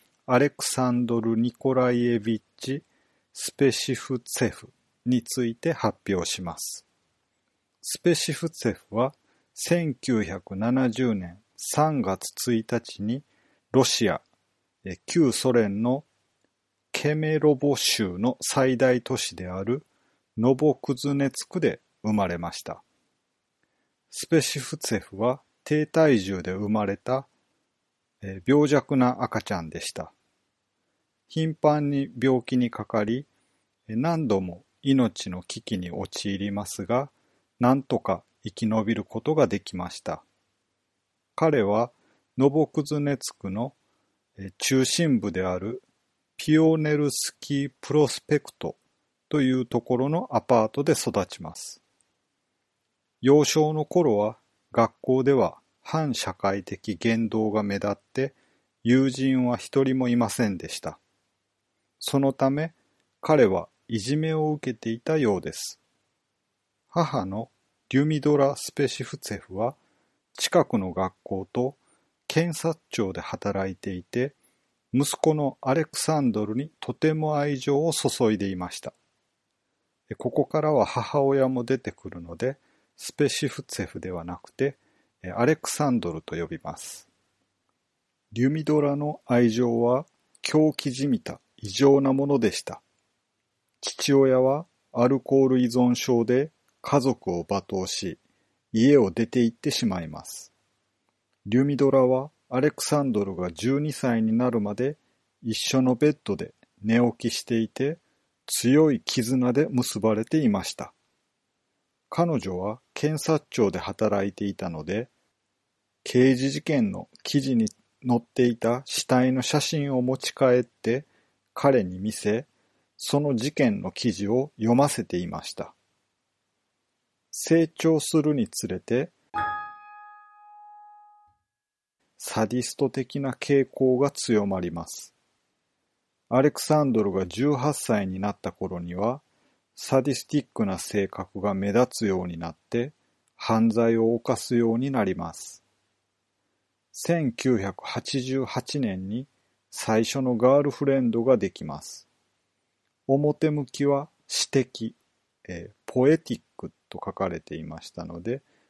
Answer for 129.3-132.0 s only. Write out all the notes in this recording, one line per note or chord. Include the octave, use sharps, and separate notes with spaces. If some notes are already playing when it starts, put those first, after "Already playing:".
G#5 D#6 G#6